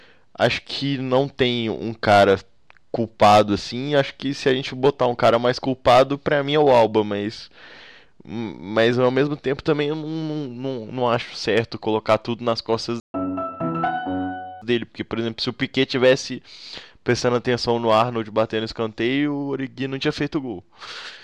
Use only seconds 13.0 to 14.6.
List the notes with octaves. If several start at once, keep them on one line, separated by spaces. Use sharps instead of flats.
F#2 E5 E6
E5 E6
E3 B3 E5 E6
E6
F#5 F#6
F#2